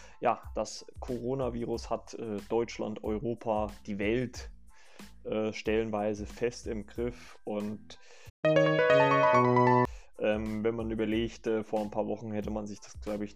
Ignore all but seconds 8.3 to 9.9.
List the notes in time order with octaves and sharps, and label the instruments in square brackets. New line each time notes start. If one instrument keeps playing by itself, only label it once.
[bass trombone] D#3 [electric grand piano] D#5
[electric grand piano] C#5
C#5
B4
[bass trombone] C#3 [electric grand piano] D#5
[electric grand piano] A5
C#6
B5
[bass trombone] B2 [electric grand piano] C#6
[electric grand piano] B5
B5
A5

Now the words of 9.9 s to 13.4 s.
ähm, wenn man überlegt, äh, vor ein paar Wochen hätte man sich das, glaube ich,